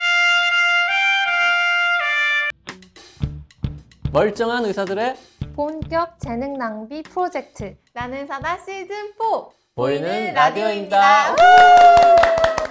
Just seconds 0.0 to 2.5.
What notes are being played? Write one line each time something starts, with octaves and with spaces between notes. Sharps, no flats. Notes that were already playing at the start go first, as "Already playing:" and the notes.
Already playing: F5
F5
G5
F5
D5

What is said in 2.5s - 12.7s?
멀쩡한 의사들의 본격 재능 낭비 프로젝트 나는 사다 시즌4 보이는 라디오입니다.